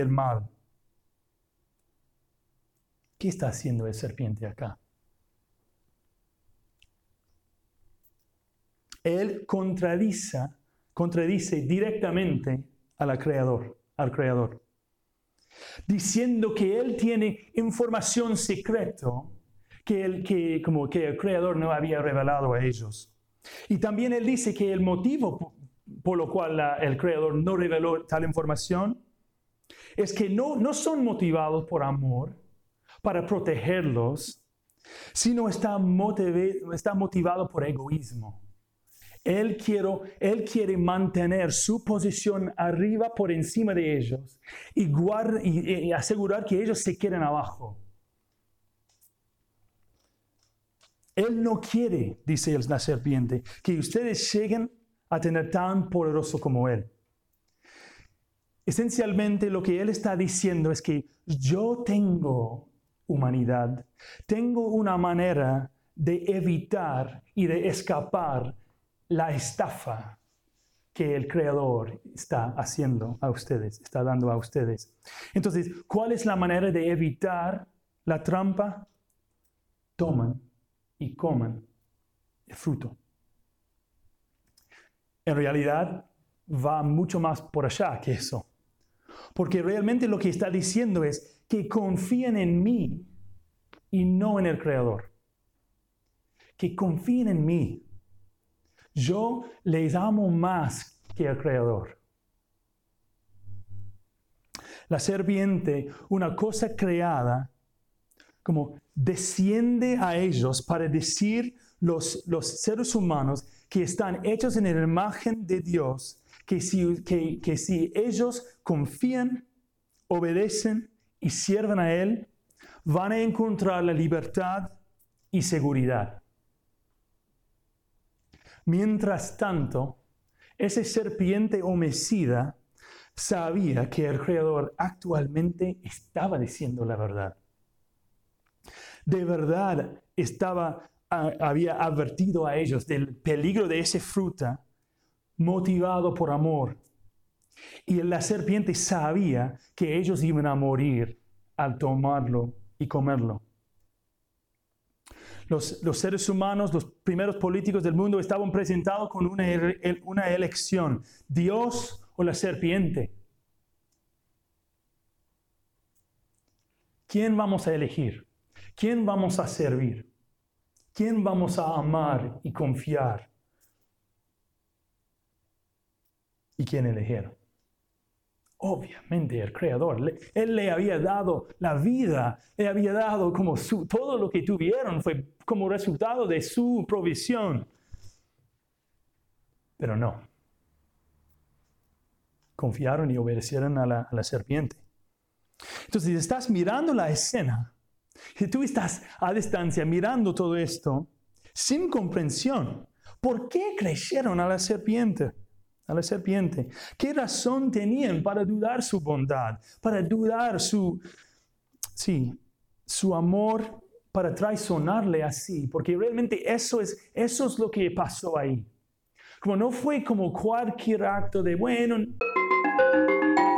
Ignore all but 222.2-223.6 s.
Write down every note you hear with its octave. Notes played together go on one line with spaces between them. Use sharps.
A#4
F#4
F#4
D4
C5
D#4
G4
D#4
F4 G5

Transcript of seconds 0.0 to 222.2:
el mal. ¿Qué está haciendo el serpiente acá? Él contradice, contradice directamente al creador, al creador. diciendo que él tiene información secreta que el, que, que el Creador no había revelado a ellos. Y también él dice que el motivo por lo cual el Creador no reveló tal información es que no, no son motivados por amor para protegerlos, sino está, está motivado por egoísmo. Él, quiero, él quiere mantener su posición arriba por encima de ellos y, y asegurar que ellos se queden abajo. Él no quiere, dice la serpiente, que ustedes lleguen a tener tan poderoso como Él. Esencialmente lo que Él está diciendo es que yo tengo humanidad, tengo una manera de evitar y de escapar la estafa que el Creador está haciendo a ustedes, está dando a ustedes. Entonces, ¿cuál es la manera de evitar la trampa? Toman y coman el fruto. En realidad va mucho más por allá que eso. Porque realmente lo que está diciendo es que confíen en mí y no en el Creador. Que confíen en mí. Yo les amo más que el Creador. La serpiente, una cosa creada, como desciende a ellos para decir los, los seres humanos que están hechos en la imagen de Dios, que si, que, que si ellos confían, obedecen y sirven a Él, van a encontrar la libertad y seguridad. Mientras tanto, ese serpiente homicida sabía que el Creador actualmente estaba diciendo la verdad de verdad estaba, había advertido a ellos del peligro de esa fruta motivado por amor. Y la serpiente sabía que ellos iban a morir al tomarlo y comerlo. Los, los, seres humanos, los primeros políticos del mundo estaban presentados con una, una elección, Dios o la serpiente. ¿Quién vamos a elegir? ¿Quién vamos a servir? ¿Quién vamos a amar y confiar? ¿Y quién elegir? Obviamente el Creador. Él le había dado la vida, le había dado como su, todo lo que tuvieron fue como resultado de su provisión. Pero no. Confiaron y obedecieron a la, a la serpiente. Entonces, estás mirando la escena, si tú estás a distancia mirando todo esto sin comprensión, ¿por qué creyeron a la serpiente? A la serpiente. ¿Qué razón tenían para dudar su bondad, para dudar su, sí, su amor, para traicionarle así? Porque realmente eso es, eso es lo que pasó ahí. Como no fue como cualquier acto de, bueno,